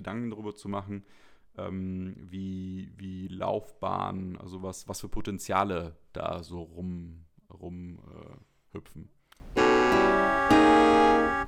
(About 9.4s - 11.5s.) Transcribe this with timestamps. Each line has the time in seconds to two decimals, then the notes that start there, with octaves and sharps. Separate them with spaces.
9.57 B2 C#4 D#4 G4 A4 C#5
9.92 G3 E4
10.50 A#3 D#4 G#4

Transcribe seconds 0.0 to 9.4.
Gedanken darüber zu machen, ähm, wie, wie Laufbahn, also was, was für Potenziale da so rum, rum äh, hüpfen.